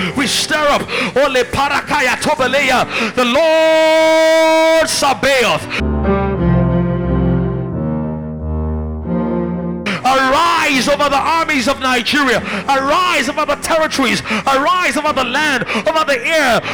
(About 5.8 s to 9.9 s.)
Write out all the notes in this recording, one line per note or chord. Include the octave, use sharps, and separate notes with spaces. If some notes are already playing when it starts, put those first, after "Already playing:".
Already playing: D2 C3
G3
C2 C3 F3
F3
C2 C3
D#2
D#2
D#2 F3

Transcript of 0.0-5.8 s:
We stir up Ole Parakaya Tobeleya, the Lord Sabaoth.